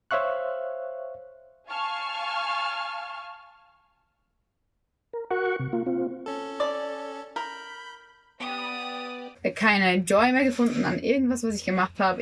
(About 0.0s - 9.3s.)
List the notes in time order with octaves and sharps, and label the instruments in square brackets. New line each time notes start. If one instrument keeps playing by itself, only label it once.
[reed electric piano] C5 C#5 E5 F5 C#6 F#6
[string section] F5 G#5 A5 C#6 F6
[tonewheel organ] A#4
F#4 A#4 F#5 C#6
C3
A#3 F4
C4 F4
[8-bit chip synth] C#4 A4
[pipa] D5
[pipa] A#4 [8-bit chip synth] B5 G6
[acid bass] B3 [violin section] G4 D5 [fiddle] D#6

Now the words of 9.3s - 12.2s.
keine Joy mehr gefunden an irgendwas, was ich gemacht habe.